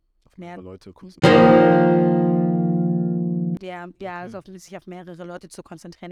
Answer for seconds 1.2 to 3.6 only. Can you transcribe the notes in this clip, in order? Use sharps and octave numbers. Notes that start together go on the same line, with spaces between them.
D#3 F3 A#3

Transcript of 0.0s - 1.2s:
Auf Mehr- mehrere Leute kurz.